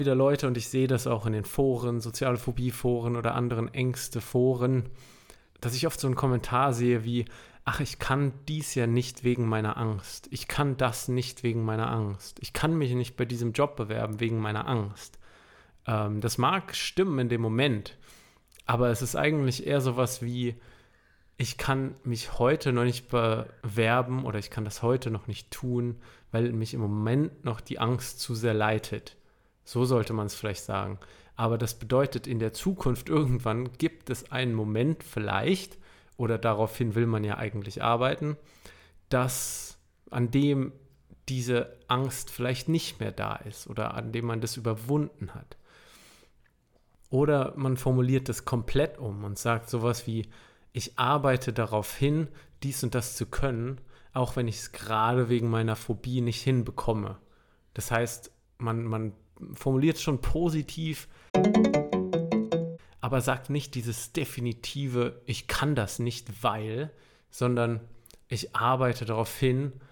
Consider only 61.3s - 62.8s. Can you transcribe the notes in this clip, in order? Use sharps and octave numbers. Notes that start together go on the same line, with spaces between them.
D3 F#3
G#3
F#2 A3
C#4
D3 D4
F#2
E3
A2
E3